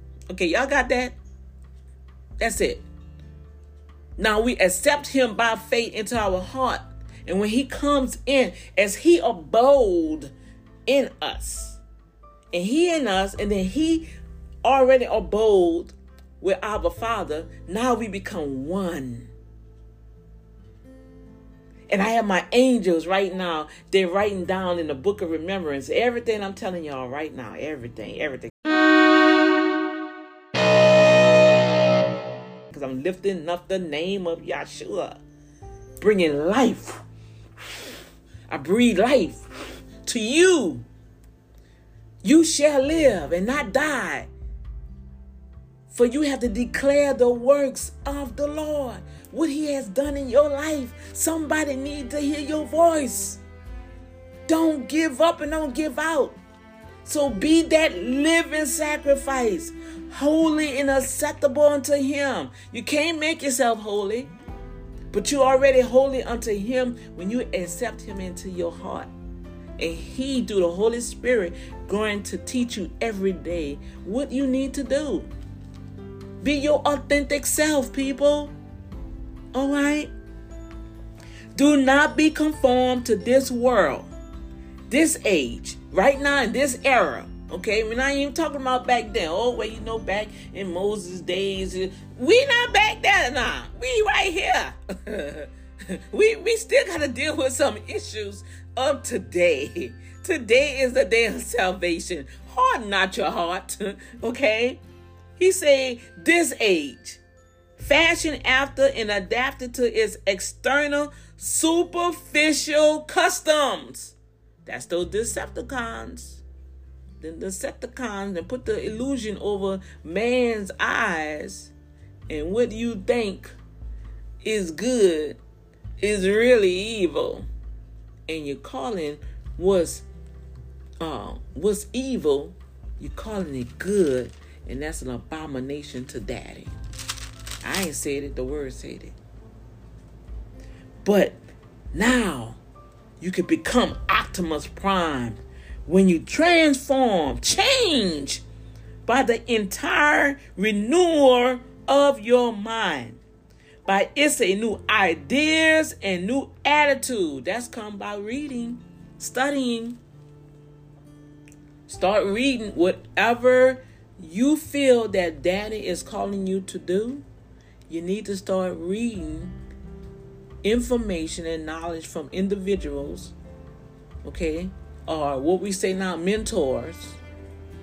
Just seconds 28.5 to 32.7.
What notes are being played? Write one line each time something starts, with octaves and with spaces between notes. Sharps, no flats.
D#4 F#4
B1 A4 D#5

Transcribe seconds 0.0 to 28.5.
Okay, y'all got that? That's it. Now we accept him by faith into our heart. And when he comes in, as he abode in us, and he in us, and then he already abode with our Father, now we become one. And I have my angels right now. They're writing down in the book of remembrance everything I'm telling y'all right now. Everything, everything.